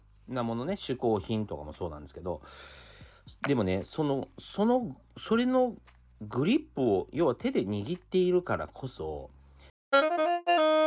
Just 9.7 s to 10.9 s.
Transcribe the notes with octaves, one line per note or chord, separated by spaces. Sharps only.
C#4
D#4
F4
D#4
F4
F4
D#4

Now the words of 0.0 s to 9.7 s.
なものね嗜好品とかもそうなんですけどでもねそのそのそれのグリップを要は手で握っているからこそ、